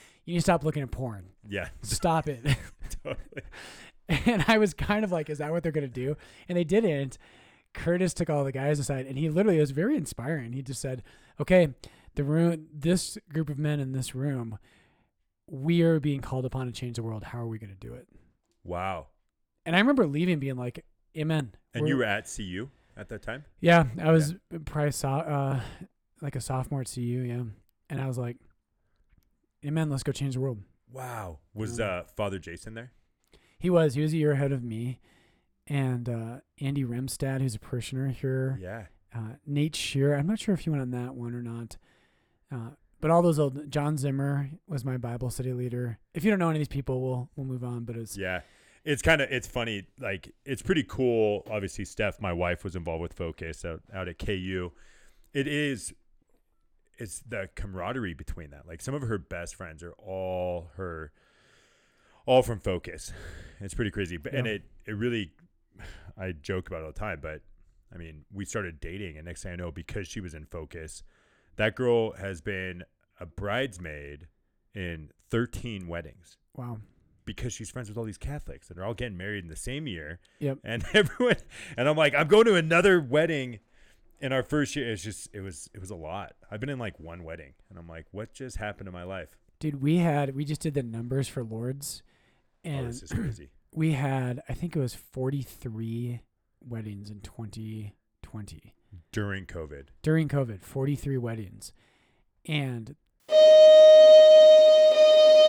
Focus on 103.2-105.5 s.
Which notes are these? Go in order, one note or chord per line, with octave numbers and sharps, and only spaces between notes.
D#5
D#5